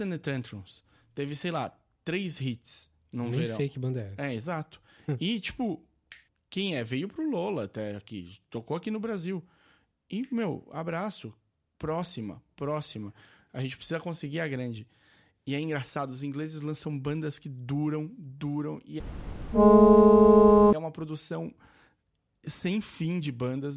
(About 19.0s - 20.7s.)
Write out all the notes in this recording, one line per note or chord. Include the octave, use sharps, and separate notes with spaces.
G#3 A3